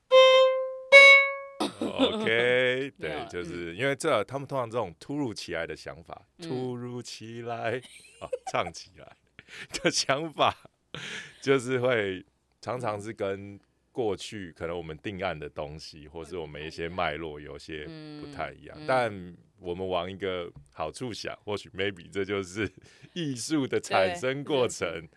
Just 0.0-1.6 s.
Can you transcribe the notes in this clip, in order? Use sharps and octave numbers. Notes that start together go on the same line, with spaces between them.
C5
C#5